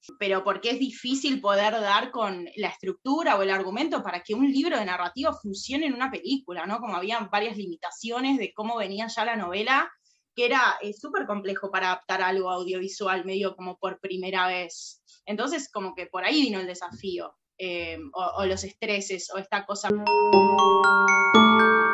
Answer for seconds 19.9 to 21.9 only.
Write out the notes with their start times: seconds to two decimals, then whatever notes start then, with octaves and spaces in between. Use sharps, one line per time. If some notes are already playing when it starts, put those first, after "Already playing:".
Already playing: G#3 G#4
20.07 A#5
20.33 G3 G4 A#5
20.59 C#6
20.84 F6
21.08 C#7
21.34 A3 A4 D6
21.59 G6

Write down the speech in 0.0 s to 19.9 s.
pero porque es difícil poder dar con la estructura o el argumento para que un libro de narrativa funcione en una película, ¿no? Como había varias limitaciones de cómo venía ya la novela, que era súper complejo para adaptar algo audiovisual, medio como por primera vez. Entonces, como que por ahí vino el desafío, eh, o, los estreses, o esta cosa